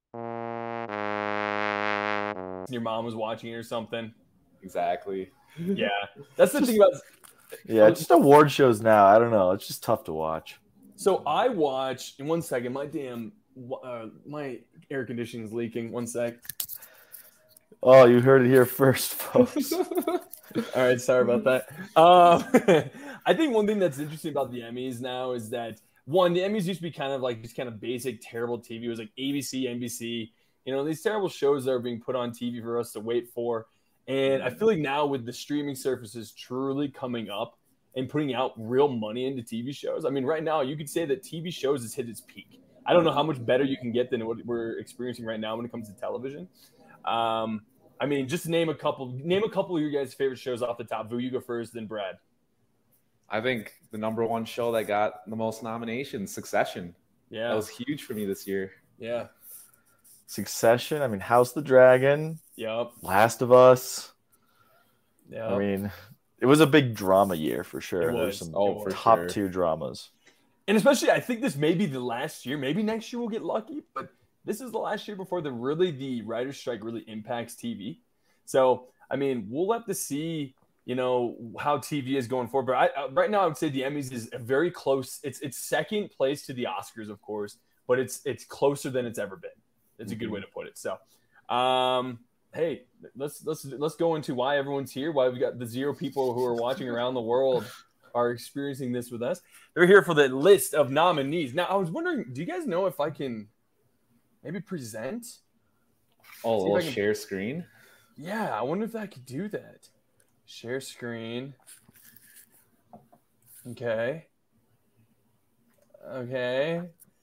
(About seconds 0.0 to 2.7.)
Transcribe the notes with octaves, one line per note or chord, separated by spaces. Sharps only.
A#2
G#2
F#2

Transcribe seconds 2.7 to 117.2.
and your mom was watching it or something? Exactly. Yeah, that's the thing about Yeah, just award shows now. I don't know. It's just tough to watch. So I watch in one second. My damn, uh, my air conditioning is leaking. One sec. Oh, you heard it here first, folks. All right, sorry about that. Um, I think one thing that's interesting about the Emmys now is that one, the Emmys used to be kind of like just kind of basic, terrible TV. It was like ABC, NBC, you know, these terrible shows that are being put on TV for us to wait for. And I feel like now with the streaming services truly coming up, and putting out real money into TV shows. I mean, right now you could say that TV shows has hit its peak. I don't know how much better you can get than what we're experiencing right now when it comes to television. Um, I mean, just name a couple. Name a couple of your guys' favorite shows off the top. Vu, you go first, then Brad. I think the number one show that got the most nominations, Succession. Yeah, that was huge for me this year. Yeah, Succession. I mean, House the Dragon. Yep. Last of Us. Yeah. I mean, it was a big drama year for sure. It There's some Oh, for top sure. two dramas. And especially, I think this may be the last year. Maybe next year we'll get lucky, but this is the last year before the really the writer's strike really impacts TV. So, I mean, we'll have to see, you know, how TV is going forward. But I, uh, right now, I would say the Emmys is a very close. It's it's second place to the Oscars, of course, but it's it's closer than it's ever been. That's a good way to put it. So, um, hey, let's let's let's go into why everyone's here. Why we got the zero people who are watching around the world are experiencing this with us. They're here for the list of nominees. Now, I was wondering, do you guys know if I can maybe present? Oh, a See if little can- share screen. Yeah, I wonder if I could do that. Share screen. Okay. Okay.